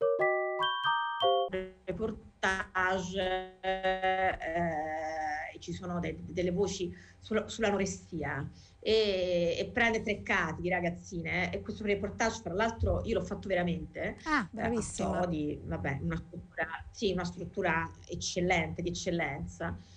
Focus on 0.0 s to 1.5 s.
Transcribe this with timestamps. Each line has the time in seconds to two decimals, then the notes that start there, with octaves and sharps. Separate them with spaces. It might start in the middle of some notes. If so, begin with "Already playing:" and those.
0.01 A#4 C#5 D6
0.19 F#4 D#5 G5 D6 B6
0.59 B5 C#6 G6 G7
0.84 A#5 D6 D#6 G6 G7
1.20 G4 C5 F5 C#6 G7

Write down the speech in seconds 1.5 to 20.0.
reportage eh, ci sono de- delle voci sul- sull'anoressia e, e, prende tre cati di ragazzine e questo reportage tra l'altro io l'ho fatto veramente. Ah, bravissimo di vabbè, una struttura, sì, una struttura eccellente di eccellenza.